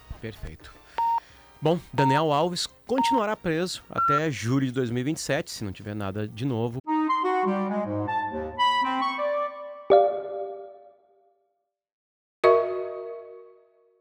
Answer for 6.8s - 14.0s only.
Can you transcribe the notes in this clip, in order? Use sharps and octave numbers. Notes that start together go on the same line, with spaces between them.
D#4
C6
F#4
G3
G#3
G#2
A5
D#2
B5
C4
C#6
D5
G4 D5 F5
F#4 A#4 D#5 E5 C#6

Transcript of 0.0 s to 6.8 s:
Perfeito. Bom, Daniel Alves continuará preso até julho de 2027, se não tiver nada de novo,